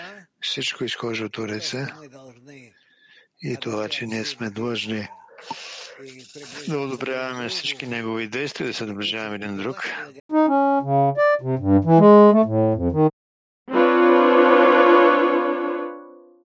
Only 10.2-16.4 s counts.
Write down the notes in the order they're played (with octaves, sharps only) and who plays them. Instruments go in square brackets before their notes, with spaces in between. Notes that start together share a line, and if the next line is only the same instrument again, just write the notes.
[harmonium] D#4
C#4
C#3
D5
C3
G2
E3
G#3
A3
A2
F2
D#3
[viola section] C4 D4 F4 B4 C#5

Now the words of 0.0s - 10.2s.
Всичко изхожда от Твореца и това, че ние сме длъжни. да одобряваме всички негови действия, да се доближаваме един друг.